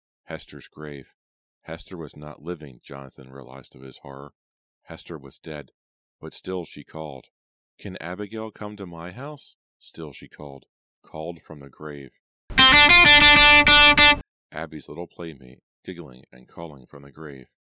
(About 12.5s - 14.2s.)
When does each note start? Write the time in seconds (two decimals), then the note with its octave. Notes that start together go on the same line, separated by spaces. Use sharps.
12.59 C4
12.73 D4
12.90 F4
13.06 D4
13.22 D4
13.36 D4
13.68 D4
13.99 D4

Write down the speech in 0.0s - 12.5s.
Hester's grave. Hester was not living, Jonathan realized to his horror. Hester was dead, but still she called. Can Abigail come to my house? Still she called, called from the grave.